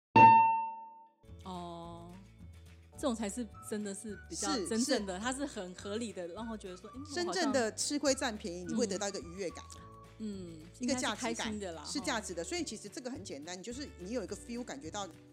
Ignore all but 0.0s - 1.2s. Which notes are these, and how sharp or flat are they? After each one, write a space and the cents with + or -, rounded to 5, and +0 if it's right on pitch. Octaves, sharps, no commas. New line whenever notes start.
A5 +45